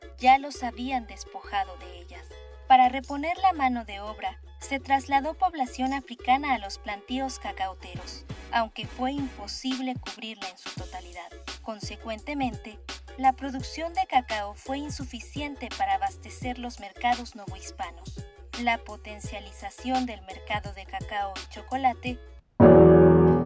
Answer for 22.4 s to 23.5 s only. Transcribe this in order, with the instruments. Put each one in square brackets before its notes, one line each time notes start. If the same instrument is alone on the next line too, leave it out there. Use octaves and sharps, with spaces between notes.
[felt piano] E1 E2 F#3 C#5 D5